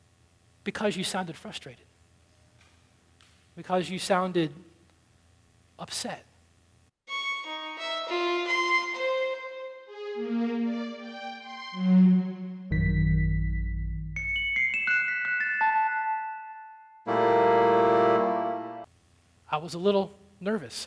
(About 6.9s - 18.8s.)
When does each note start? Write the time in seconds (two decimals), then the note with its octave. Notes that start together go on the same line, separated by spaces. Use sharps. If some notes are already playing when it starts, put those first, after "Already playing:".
7.09 C#6
7.46 D#4
7.79 E5
8.08 F4
8.47 C6
8.95 C5
9.85 G#4
10.14 A#3
10.61 D5
10.97 G5
11.38 C6
11.71 F#3
12.71 A1 F#2 D#3 B6
14.16 C#7
14.36 F#7
14.56 C7
14.74 E7
14.87 F#6
15.08 B6
15.25 F#6
15.40 A6
15.61 A5
17.07 A#2 G3 A3 A#3 E4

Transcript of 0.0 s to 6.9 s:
because you sounded frustrated. Because you sounded upset.